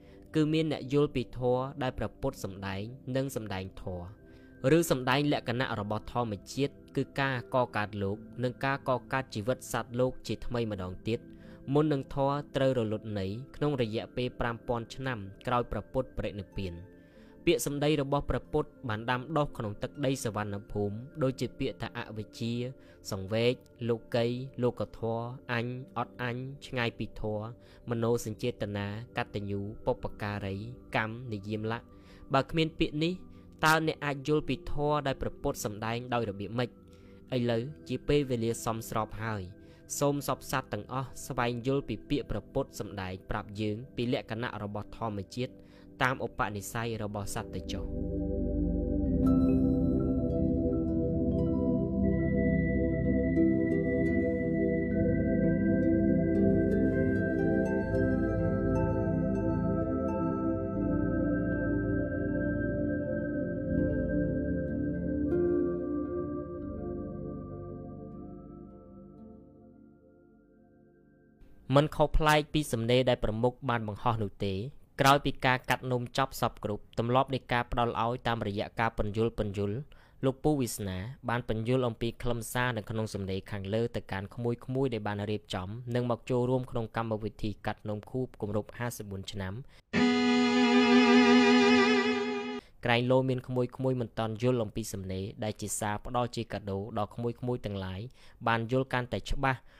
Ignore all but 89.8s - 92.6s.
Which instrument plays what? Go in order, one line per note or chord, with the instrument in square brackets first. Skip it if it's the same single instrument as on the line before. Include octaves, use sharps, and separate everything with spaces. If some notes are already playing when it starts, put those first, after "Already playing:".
[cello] B3 G#4